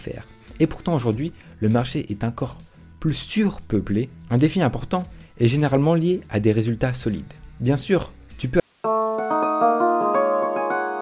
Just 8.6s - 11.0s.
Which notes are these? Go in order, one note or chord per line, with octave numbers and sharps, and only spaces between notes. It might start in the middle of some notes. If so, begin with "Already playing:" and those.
A3
F#5
D#4
D#6
A#3
F4
G#3
C#5
C#5
G#5
F#5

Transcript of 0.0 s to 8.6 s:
faire. Et pourtant aujourd'hui, le marché est encore plus surpeuplé. Un défi important est généralement lié à des résultats solides. Bien sûr, tu peux